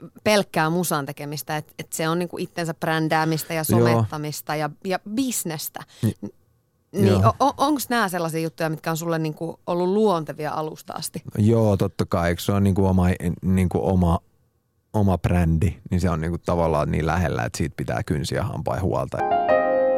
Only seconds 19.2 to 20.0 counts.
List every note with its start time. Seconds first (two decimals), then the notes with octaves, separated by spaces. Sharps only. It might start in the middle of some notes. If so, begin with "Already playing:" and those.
Already playing: G#3 F4 G5
19.31 F5
19.49 C4 D#5